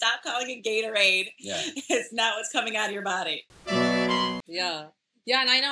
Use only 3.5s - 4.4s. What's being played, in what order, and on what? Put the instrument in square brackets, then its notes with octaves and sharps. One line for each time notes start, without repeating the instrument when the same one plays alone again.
[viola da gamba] B2 F#3 [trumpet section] D5 E5
[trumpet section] A#3 B5 C6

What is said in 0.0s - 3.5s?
Stop calling it Gatorade. yeah. It's not what's coming out of your body.